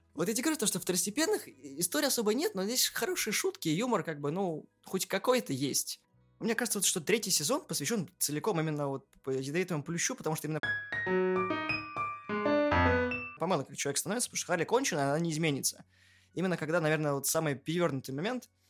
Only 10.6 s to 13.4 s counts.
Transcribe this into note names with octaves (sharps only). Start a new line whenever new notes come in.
G#6
A#6
F#3
D6
D#4
D#7
D6
G#3
D4
F2
B3
E7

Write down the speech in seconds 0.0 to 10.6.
Вот я тебе говорю, то, что второстепенных историй особо нет, но здесь хорошие шутки, юмор как бы, ну, хоть какой-то есть. Мне кажется, вот, что третий сезон посвящен целиком именно вот ядовитому плющу, потому что именно